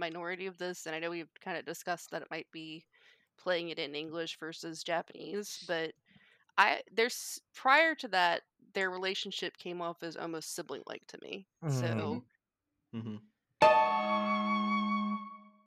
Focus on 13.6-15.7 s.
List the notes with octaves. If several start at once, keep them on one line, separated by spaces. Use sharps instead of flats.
G#3 D#5 F#5 A5 C#6